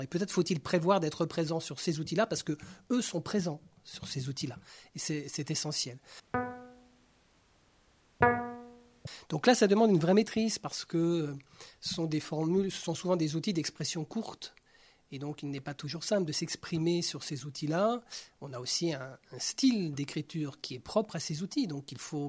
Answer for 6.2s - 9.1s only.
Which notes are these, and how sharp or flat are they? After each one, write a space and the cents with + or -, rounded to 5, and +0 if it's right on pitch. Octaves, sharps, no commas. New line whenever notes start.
B3 +5
B3 -45